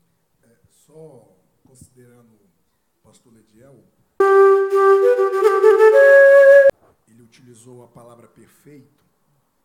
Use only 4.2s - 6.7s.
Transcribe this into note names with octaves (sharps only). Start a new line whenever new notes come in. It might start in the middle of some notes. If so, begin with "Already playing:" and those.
Already playing: G4
G4
B4
G4
G4
A4
G4
A4
G4
A4
C#5